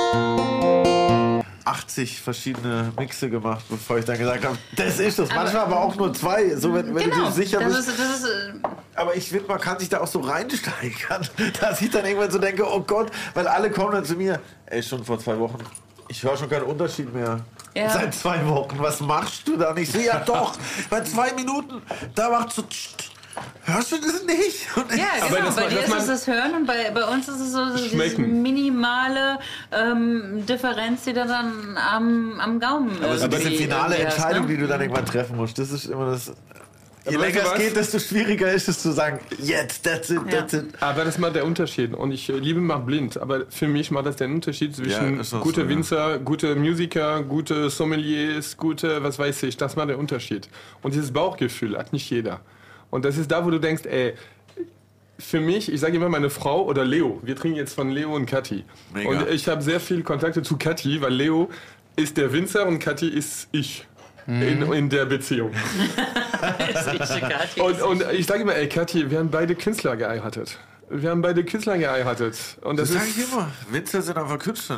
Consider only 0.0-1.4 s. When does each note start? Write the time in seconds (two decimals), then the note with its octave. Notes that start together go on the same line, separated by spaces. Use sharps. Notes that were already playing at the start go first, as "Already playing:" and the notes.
Already playing: F4 A#4
0.13 A#2
0.38 C4
0.62 F3
0.85 F4
1.09 A#2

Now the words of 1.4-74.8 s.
80 verschiedene Mixe gemacht, bevor ich dann gesagt habe, das ist das. Manchmal aber auch nur zwei, so wenn, wenn Genau, du sicher das bist. ist, das ist, äh, Aber ich finde, man kann sich da auch so reinsteigern, dass ich dann irgendwann so denke, oh Gott, weil alle kommen dann zu mir, ey, schon vor zwei Wochen, ich höre schon keinen Unterschied mehr. Ja. Seit zwei Wochen, was machst du da? Sehe ja doch, bei zwei Minuten, da macht so, hörst du das nicht? Ja, Aber genau. das bei dir ist es das Hören und bei, bei uns ist es so diese Schmecken. minimale ähm, Differenz, die du dann am, am Gaumen aber so diese irgendwie- finale hast, Entscheidung, ne? die du dann irgendwann treffen musst, das ist immer das. Je du länger es was? geht, desto schwieriger ist es zu sagen, jetzt, that's it, Ja. that's it. Aber das macht der Unterschied. Und ich äh, liebe mal blind, aber für mich macht das den Unterschied zwischen Ja, ist auch gute so, ja. Winzer, gute Musiker, gute Sommeliers, gute, was weiß ich, das macht der Unterschied. Und dieses Bauchgefühl hat nicht jeder. Und das ist da, wo du denkst, ey, für mich, ich sage immer meine Frau oder Leo. Wir trinken jetzt von Leo und Kathi. Mega. Und ich habe sehr viel Kontakte zu Kathi, weil Leo ist der Winzer und Kathi ist ich. In, in der Beziehung. Ist ich Kathi. Und, und ich sage immer, ey Kathi, wir haben beide Künstler geheiratet. Wir haben beide Künstler geheiratet. Und das, Das sage ist, ich immer. Winzer sind einfach Künstler.